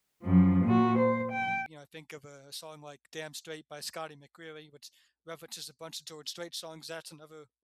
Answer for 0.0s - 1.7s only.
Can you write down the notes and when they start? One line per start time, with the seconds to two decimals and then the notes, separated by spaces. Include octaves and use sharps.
0.23 F#2 F3
0.65 A#2 F#4
0.98 C5
1.32 G5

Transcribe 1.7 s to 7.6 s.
You know, I think of a song like "Damn Straight" by Scotty McCreery, which references a bunch of George Strait songs. That's another